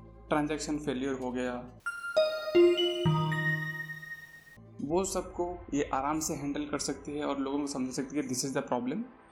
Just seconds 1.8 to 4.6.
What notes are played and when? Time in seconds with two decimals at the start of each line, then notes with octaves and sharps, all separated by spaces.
1.86 F6
2.17 D#5
2.55 F4
2.77 F#7
3.05 D#3
3.32 A#6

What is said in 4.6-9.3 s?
वो सबको ये आराम से हैंडल कर सकती है और लोगों को समझ सकती है this is the problem